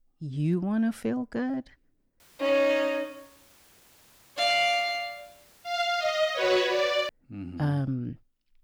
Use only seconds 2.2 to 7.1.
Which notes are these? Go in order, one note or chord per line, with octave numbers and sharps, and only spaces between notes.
C#4 D#4
D5 F5
F5
D#5
F#4 B4 C#5
D5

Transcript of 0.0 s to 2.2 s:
you want to feel good.